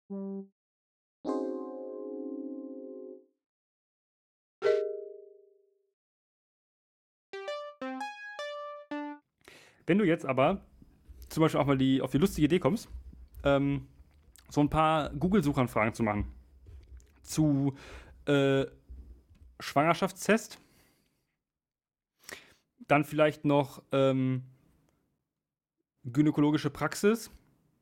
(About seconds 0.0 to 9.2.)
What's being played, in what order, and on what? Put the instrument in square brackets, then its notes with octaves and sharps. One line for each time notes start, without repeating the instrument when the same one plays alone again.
[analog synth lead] G3
[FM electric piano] C4 C#4 D#4 F#4 G#4 C5
[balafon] G4 G#4 A#4 D#5
[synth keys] G4
D5
C4
G#5
D5
D4